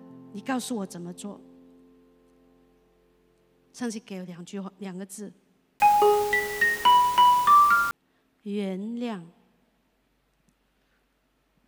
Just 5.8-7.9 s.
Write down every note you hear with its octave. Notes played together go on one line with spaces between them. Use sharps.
G#5
G#4
B6
A#6
B5
B5
D6
F6